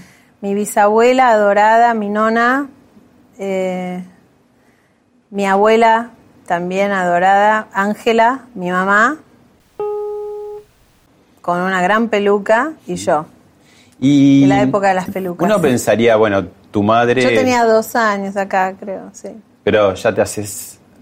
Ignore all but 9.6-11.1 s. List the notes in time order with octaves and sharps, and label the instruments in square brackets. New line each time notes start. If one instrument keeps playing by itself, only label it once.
[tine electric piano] G#4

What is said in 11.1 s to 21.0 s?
con una gran peluca, y yo. Y En la época de las pelucas. Uno pensaría, bueno, tu madre... Yo tenía dos años acá, creo, sí. Pero ya te haces